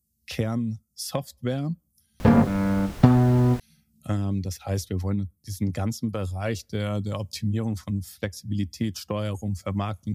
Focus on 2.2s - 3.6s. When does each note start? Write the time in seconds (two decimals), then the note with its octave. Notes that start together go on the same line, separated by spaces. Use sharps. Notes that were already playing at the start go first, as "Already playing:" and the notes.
2.24 D1 G1 G2 A#3
2.47 G2
3.03 B2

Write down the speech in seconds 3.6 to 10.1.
Ähm, das heißt, wir wollen diesen ganzen Bereich der, der Optimierung von Flexibilität, Steuerung, Vermarktung